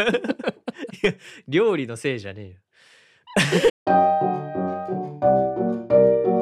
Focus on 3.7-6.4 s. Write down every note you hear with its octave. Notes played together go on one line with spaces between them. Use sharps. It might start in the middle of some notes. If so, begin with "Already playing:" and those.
F#2 D#5 G5
D3 F#3
F#2
D3 F#3
C2 D5 F#5
A#2 F#3
C2 A#4 D5
A#2 F#3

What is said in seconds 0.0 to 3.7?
いや、料理のせいじゃねえよ。